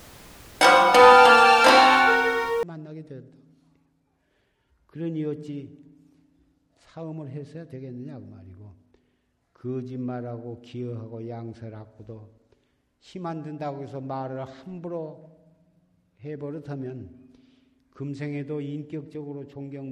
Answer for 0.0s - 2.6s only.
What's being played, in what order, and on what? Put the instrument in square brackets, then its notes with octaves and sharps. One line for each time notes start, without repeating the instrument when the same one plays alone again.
[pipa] F3 G3 F#5
[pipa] B3 [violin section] G5 A5 F6
[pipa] A#3
C4 E4 F#4
[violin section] A#4